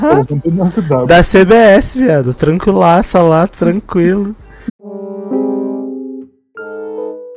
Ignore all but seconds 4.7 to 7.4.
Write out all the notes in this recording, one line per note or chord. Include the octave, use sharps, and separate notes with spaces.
G3 G#3
C4 G4 G#4
G#2 D#4 A4 F6
B4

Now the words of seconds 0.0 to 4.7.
tá colocando tudo na cidade. Da CBS, viado. Tranquilaça lá, tranquilo.